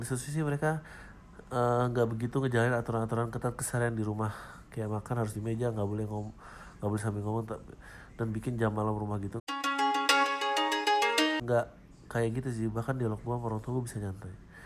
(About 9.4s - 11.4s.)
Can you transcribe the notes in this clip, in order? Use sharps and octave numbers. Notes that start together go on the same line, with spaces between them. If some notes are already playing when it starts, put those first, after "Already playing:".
C#4
C#4
G#4
C#4
C#4 G#4 C#5
C#4
G#4
D#4
G#4
G#4
A#3
D#4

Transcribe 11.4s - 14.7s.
Nggak kayak gitu sih bahkan dialog gue sama orang tua gue bisa nyantai.